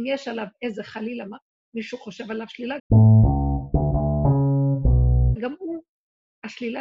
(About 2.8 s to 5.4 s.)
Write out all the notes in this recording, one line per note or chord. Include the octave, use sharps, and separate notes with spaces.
A2
C#2
D2
D2
C#3
B1